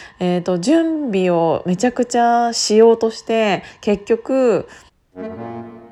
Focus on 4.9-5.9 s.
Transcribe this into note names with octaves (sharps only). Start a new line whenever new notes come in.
F#2
A3
F#2
A#2